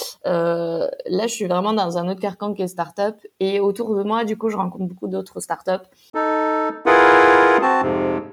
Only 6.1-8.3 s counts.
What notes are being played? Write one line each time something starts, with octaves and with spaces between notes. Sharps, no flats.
D#4 A4
E4 F4 G#4 A#4 B4 F#5
C4 F#4 A5
F2 G#2 C3